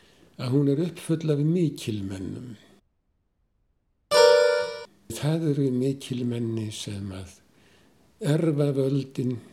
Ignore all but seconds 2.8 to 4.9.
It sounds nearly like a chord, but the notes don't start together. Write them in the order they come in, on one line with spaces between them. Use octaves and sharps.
D5 B4 A#4